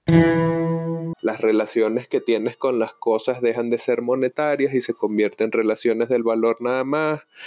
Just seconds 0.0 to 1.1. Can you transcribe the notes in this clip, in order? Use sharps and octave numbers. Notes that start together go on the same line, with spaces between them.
E3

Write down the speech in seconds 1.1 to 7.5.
Las relaciones que tienes con las cosas dejan de ser monetarias y se convierten en relaciones del valor nada más.